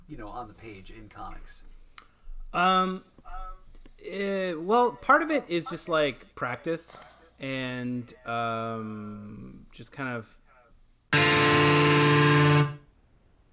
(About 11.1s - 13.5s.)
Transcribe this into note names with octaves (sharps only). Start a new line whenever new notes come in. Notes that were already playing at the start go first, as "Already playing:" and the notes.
D3 F4